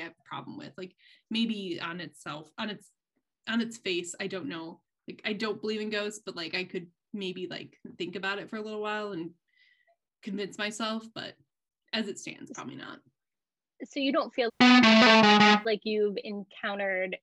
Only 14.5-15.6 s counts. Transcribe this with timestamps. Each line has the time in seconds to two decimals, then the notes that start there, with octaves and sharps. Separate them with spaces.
14.61 B3
14.83 A3
15.02 B3
15.06 A3
15.23 G#3
15.40 G#3